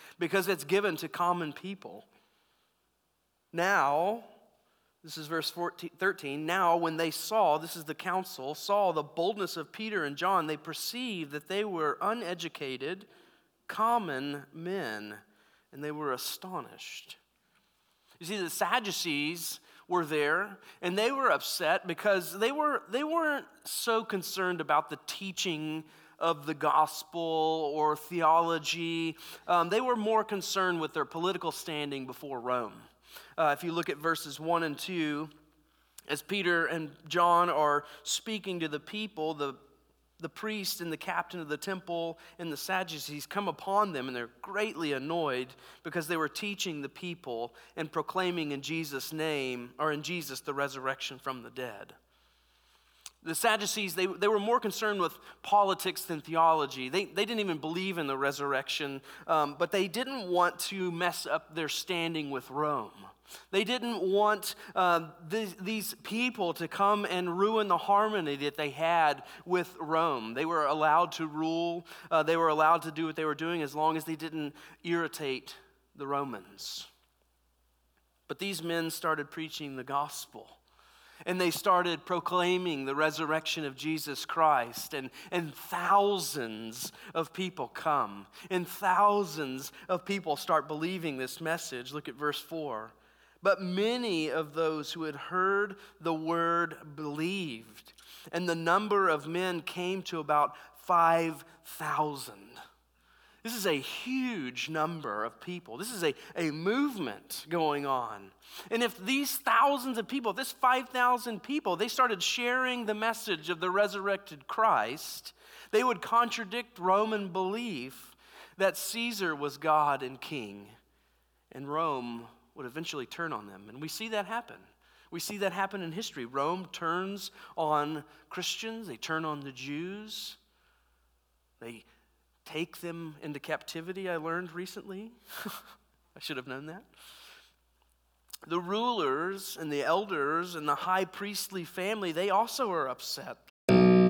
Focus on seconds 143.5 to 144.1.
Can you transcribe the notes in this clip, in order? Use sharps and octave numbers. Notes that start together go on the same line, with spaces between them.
B1